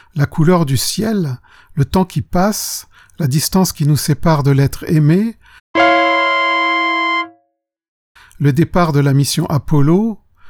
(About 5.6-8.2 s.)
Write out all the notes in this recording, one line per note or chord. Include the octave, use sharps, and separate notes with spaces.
E4 C#5 F5 C6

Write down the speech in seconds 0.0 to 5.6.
la couleur du ciel, le temps qui passe, la distance qui nous sépare de l'être aimé,